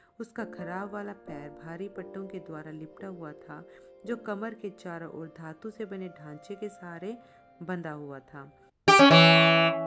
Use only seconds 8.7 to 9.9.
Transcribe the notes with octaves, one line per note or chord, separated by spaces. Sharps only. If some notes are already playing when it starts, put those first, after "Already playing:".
G4
C#4
E3